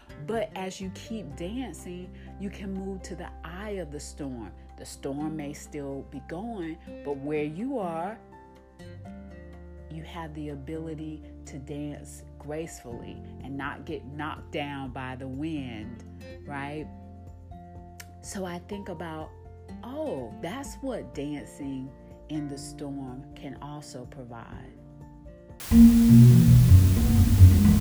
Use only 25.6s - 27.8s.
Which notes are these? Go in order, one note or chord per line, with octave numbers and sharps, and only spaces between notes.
A#3
B2
E3
G3
F#2
B3
G2
F#2
G#3
D#3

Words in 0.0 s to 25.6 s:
But as you keep dancing, you can move to the eye of the storm. The storm may still be going, but where you are, you have the ability to dance gracefully and not get knocked down by the wind, right? So I think about, oh, that's what dancing in the storm can also provide.